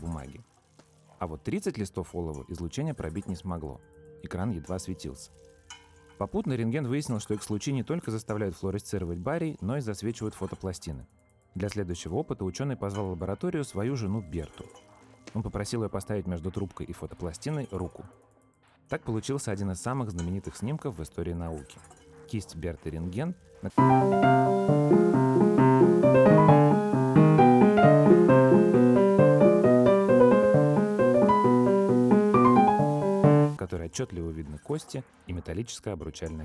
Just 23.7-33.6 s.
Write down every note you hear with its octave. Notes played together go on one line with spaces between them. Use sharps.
C3 B5
G5
G3
F5
C3 F5
G3
D3
F3 G#3
C3
F3 G#3
C3
F3 G#3
C3 D5
C5
D#3 G#3 D#5
B5
D3 G#5
G#3
C3
D#3 G#3
B2 G5
G#3
F5
D3 D#5
F3 G#3
C3 C5
F3 G#3
B2
G3
D3 C5
F3 G#3 D5
B2 D#5
G3 D5
B2 C5
B4
G#3 C5
C5
D3
G#3
B2 C5
D5
G#3
B5
B2
G3
B2
G#3
B2 D6
C6
G#3 G5
G#5
D3
G3
D3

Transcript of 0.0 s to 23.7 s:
бумаги. А вот 30 листов олова излучение пробить не смогло. Экран едва светился. Попутно рентген выяснил, что X-лучи не только заставляют флуоресцировать барий, но и засвечивают фотопластины. Для следующего опыта ученый позвал в лабораторию свою жену Берту, он попросил ее поставить между трубкой и фотопластиной руку. Так получился один из самых знаменитых снимков в истории науки. Кисть Берты рентген, на